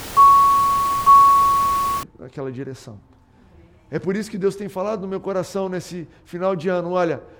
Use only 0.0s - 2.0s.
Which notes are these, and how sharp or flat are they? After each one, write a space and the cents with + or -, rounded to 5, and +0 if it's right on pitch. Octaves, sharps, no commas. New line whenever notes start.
C#6 +5
C#6 +5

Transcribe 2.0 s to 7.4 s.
aquela direção. É por isso que Deus tem falado no meu coração nesse final de ano: olha,